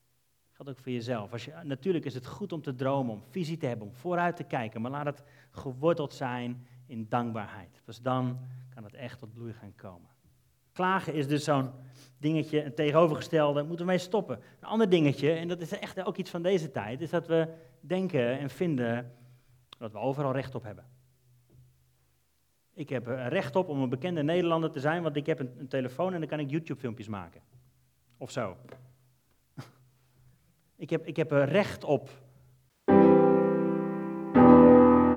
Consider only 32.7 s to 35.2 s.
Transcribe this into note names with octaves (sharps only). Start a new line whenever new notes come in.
E3 G3 C4 G4
E2 B2 B3 D4 G4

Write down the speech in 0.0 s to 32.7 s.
Geldt ook voor jezelf. Natuurlijk is het goed om te dromen, om visie te hebben, om vooruit te kijken, maar laat het geworteld zijn in dankbaarheid. Dus dan kan het echt tot bloei gaan komen. Klagen is dus zo'n dingetje, een tegenovergestelde, moeten we mee stoppen. Een ander dingetje, en dat is echt ook iets van deze tijd, is dat we denken en vinden dat we overal recht op hebben. Ik heb recht op om een bekende Nederlander te zijn, want ik heb een, een telefoon en dan kan ik YouTube-filmpjes maken. Of zo. Ik, heb, ik heb recht op